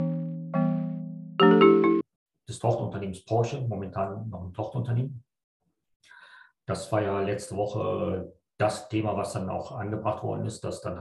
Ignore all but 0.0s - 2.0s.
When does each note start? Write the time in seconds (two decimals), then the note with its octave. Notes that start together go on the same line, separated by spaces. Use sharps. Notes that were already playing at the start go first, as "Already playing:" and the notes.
Already playing: E3 B3 D4
0.54 E3 G3 B3
1.40 F3 A3 D4 G4
1.51 A4
1.61 E4 G4
1.84 E4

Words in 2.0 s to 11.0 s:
des Tochterunternehmens Porsche, momentan noch ein Tochterunternehmen. Das war ja letzte Woche das Thema, was dann auch angebracht worden ist, dass dann